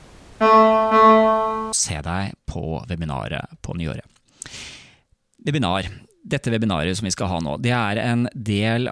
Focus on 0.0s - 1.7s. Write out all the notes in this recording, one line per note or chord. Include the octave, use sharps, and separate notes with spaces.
A3
A3